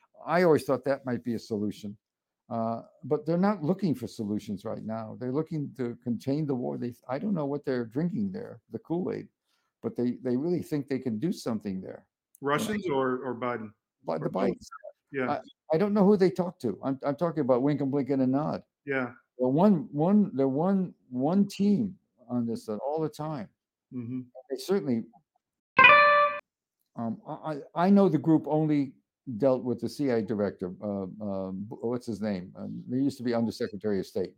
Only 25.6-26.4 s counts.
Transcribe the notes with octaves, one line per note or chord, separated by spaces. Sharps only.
C5
B4
D5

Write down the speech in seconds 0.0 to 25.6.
I always thought that might be a solution, uh, but they're not looking for solutions right now. They're looking to contain the war. They I don't know what they're drinking there, the Kool Aid, but they they really think they can do something there. Russians or or Biden? But the. Biden, Yeah. I don't know who they talk to. I'm I'm talking about wink and blink and a nod. Yeah. They're one one they're one one team on this uh, all the time. Mm-hmm. They certainly.